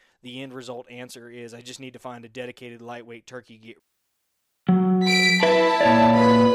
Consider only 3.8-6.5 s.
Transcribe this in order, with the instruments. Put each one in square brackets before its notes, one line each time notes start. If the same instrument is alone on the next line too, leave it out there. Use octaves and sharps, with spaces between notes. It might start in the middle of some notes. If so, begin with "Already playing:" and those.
[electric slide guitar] F#3
[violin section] B6 D7
[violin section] E4 A5 [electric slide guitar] B4 E5
[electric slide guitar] A#2 C#5 D5
[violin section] B4 B5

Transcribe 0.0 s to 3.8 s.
the end result answer is I just need to find a dedicated lightweight turkey get